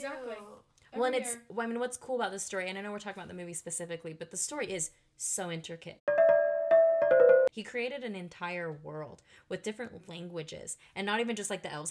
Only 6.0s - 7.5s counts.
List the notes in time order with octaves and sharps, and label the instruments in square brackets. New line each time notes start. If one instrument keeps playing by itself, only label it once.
[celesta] D5
E5
D5
E5
D5
C5
B4
C5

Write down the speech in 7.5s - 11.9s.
He created an entire world with different languages, and not even just like the elves